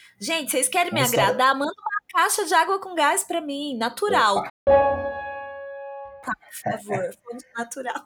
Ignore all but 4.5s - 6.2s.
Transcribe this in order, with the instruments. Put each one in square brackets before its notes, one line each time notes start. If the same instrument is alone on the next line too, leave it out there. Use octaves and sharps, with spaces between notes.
[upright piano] C#5 G#5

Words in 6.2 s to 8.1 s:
tá? Por favor, natural.